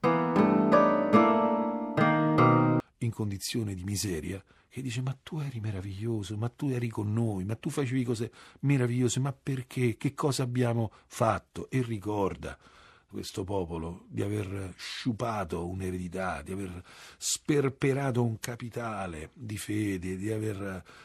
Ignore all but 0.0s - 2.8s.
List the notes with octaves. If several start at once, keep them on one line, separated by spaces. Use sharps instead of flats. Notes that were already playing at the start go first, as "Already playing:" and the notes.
E3 A#3 B3
G2 A3
D#4 B4 C#5 D5
A3 A#3 D4 E4
D#3 A#3
B2 A#3 C4